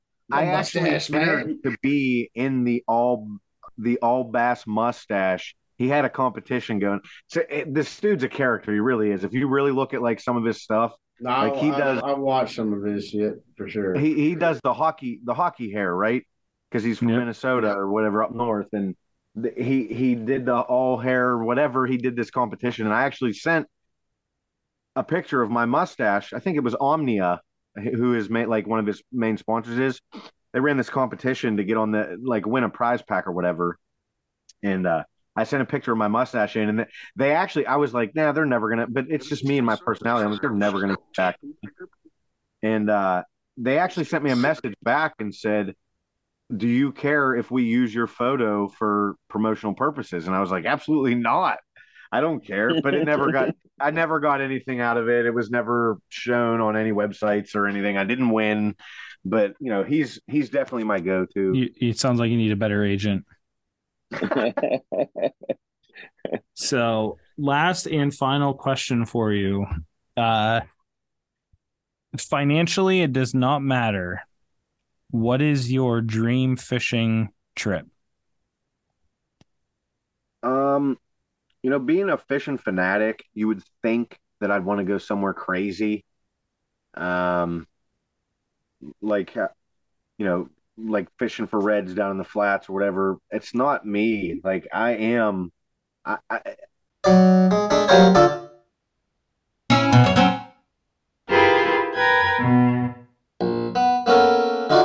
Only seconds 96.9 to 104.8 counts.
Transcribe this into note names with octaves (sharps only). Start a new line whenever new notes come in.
F#3 D5
G#3
G#3 A3 D4
F#3 G3 A#3 A#4 C5 C#5
D3 F4 A4 D5
C#4 E4
B2
F#2 C#5
F#3 C4 C#4
E4 F4 G4 G#4 A#4 B4
A#4 B4 G5 G#6
B2
A#1
B3
A#3 B3 C#4 A4 A#4
D3 D#4 F4 F#4 D5